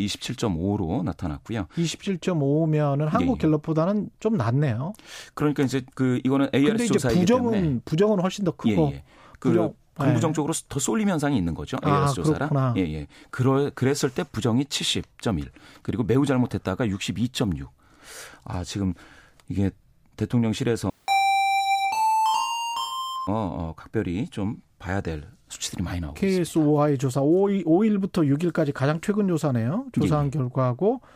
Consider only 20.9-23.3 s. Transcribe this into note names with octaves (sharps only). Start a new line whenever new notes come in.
G5
A5
C6
A#5
C6